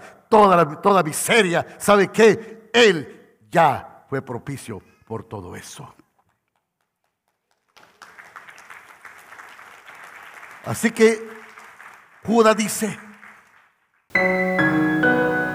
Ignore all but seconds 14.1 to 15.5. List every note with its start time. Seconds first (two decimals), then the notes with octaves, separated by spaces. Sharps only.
14.15 F#3 B6
14.59 D#3 G#6
15.03 B3 F#6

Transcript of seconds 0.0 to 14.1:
toda, toda miseria. ¿Sabe qué? Él ya fue propicio por todo eso. Así que Judas dice,